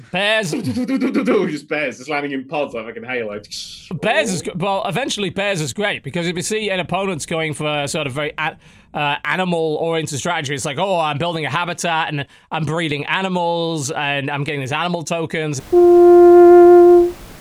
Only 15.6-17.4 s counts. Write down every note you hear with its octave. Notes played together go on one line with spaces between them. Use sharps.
F4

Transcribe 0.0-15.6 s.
Bears just bears, just landing in pods like fucking Halo. Bears is oh. good. Well, eventually, Bears is great because if you see an opponent's going for a sort of very a- uh, animal oriented strategy, it's like, oh, I'm building a habitat and I'm breeding animals and I'm getting these animal tokens.